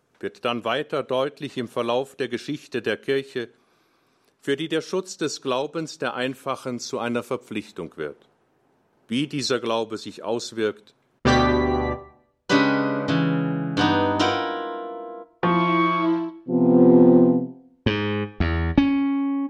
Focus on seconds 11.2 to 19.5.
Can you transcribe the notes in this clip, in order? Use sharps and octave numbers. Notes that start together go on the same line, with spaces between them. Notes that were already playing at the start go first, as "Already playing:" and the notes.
D2 B2 G4 D5 B6
C#3 G#3 C#4 D4 G4 B4
C#3 E3
G2 B3 D#4
E4 F4 A#4 F#5 G5
F3 E4 C#6
C3 F3 B3
G#2
E2
C#4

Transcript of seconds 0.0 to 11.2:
wird dann weiter deutlich im Verlauf der Geschichte der Kirche, für die der Schutz des Glaubens der Einfachen zu einer Verpflichtung wird. Wie dieser Glaube sich auswirkt,